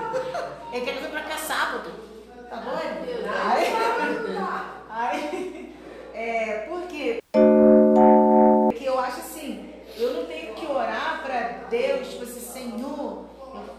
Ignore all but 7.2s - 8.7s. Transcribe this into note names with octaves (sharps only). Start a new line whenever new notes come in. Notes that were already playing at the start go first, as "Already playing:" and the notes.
A3 D4 F#4 C5 D#5
F#5 A5